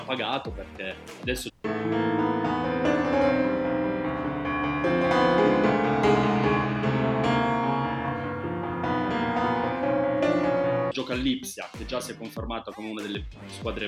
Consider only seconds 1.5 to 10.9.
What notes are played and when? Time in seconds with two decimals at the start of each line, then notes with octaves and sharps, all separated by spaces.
1.64 A1 A3
1.85 E3
1.92 A#3
2.05 G#2
2.19 B3
2.25 G#2
2.44 E2 B3
2.64 E1 C4
2.84 E1 D4
3.04 E1 C4
3.13 C#4
3.21 B1 C4
3.44 G3
3.65 B1
3.84 G3
4.04 D2
4.24 D3
4.45 D2
4.64 D2
4.84 F3 C4
5.01 D2 C4
5.11 B3
5.24 F3
5.38 G#3
5.45 D3
5.64 A#2 A3
5.84 C2
6.03 C2 G#3
6.23 C2
6.43 D2 G#3
6.63 D2
6.83 C3 A3
7.04 D2
7.23 D2 A#3
7.43 D2
7.63 C#3
7.84 E1
8.04 G1
8.23 G1
8.44 F3
8.63 F2
8.83 B1 B3
9.03 G3
9.10 A#3
9.23 A#2
9.36 B3
9.44 A#2
9.63 A#2 C4
9.83 B1 C#4
10.03 B1
10.23 F3 D4
10.43 B2 C#4
10.63 B2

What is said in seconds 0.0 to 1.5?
pagato perché adesso